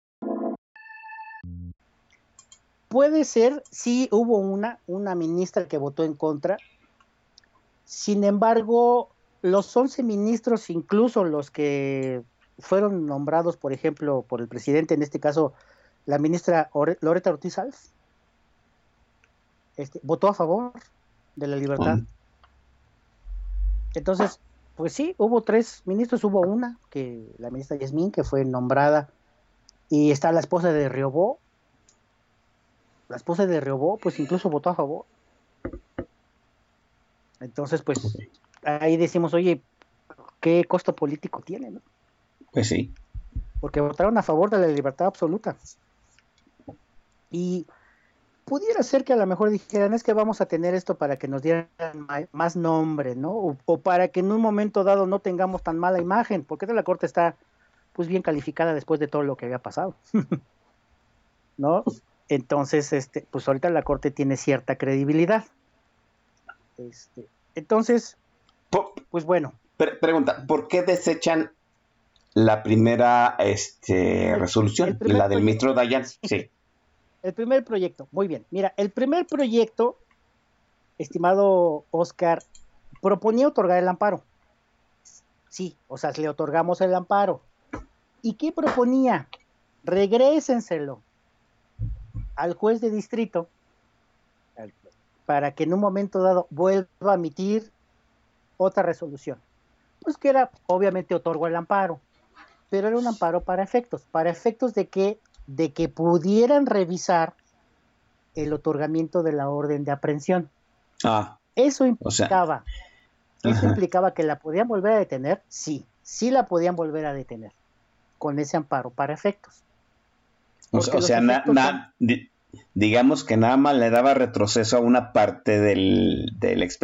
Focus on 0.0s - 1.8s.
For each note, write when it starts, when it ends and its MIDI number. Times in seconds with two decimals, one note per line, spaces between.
0.22 0.55 57
0.22 0.55 59
0.22 0.55 61
0.22 0.55 64
0.22 0.55 65
0.76 1.41 81
1.44 1.71 41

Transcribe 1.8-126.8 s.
puede ser, sí hubo una, una ministra que votó en contra. Sin embargo, los 11 ministros, incluso los que fueron nombrados, por ejemplo, por el presidente, en este caso, la ministra Ore- Loreta Ortiz Alf, este, votó a favor de la libertad. Entonces, pues sí, hubo tres ministros, hubo una, que la ministra Yasmín, que fue nombrada, y está la esposa de Riobó. La esposa de Riobó, pues incluso votó a favor. Entonces, pues ahí decimos, oye, ¿qué costo político tiene? no? Pues sí. Porque votaron a favor de la libertad absoluta. Y pudiera ser que a lo mejor dijeran, es que vamos a tener esto para que nos dieran más nombre, ¿no? O, o para que en un momento dado no tengamos tan mala imagen, porque la corte está pues bien calificada después de todo lo que había pasado. ¿No? Entonces, este, pues ahorita la corte tiene cierta credibilidad. Este, entonces, pues bueno, pre- pregunta, ¿por qué desechan la primera este, resolución? el la del ministro Dayan. Sí. El primer proyecto, muy bien. Mira, el primer proyecto, estimado Oscar, proponía otorgar el amparo. Sí, o sea, le otorgamos el amparo. ¿Y qué proponía? Regrésenselo al juez de distrito para que en un momento dado vuelva a emitir otra resolución. Pues que era, obviamente, otorgo el amparo, pero era un amparo para efectos, para efectos de que de que pudieran revisar el otorgamiento de la orden de aprehensión. Ah, Eso O sea, implicaba, eso ajá. implicaba que la podían volver a detener, sí, sí la podían volver a detener con ese amparo para efectos. o, Porque o los sea, na- efectos na- di- digamos que nada más le daba retroceso a una parte del, del